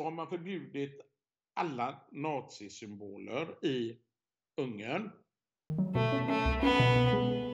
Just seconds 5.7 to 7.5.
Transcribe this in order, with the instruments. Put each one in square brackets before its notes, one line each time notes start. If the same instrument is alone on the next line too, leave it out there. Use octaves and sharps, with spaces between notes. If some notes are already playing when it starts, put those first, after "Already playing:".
Already playing: [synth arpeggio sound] D#3
F#3
[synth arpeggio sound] B2 [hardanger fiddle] A3
[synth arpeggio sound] C#4
[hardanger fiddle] A3 [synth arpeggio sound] C#4
[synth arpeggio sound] C2
[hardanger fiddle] B3 [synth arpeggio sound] C#4
[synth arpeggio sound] B2
B2
G#3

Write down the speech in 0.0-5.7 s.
har man förbjudit alla nazisymboler i Ungern.